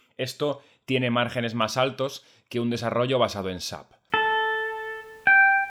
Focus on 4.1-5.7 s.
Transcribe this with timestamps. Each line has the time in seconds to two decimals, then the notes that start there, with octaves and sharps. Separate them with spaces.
4.14 A4
5.27 G5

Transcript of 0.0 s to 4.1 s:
esto tiene márgenes más altos que un desarrollo basado en SAP.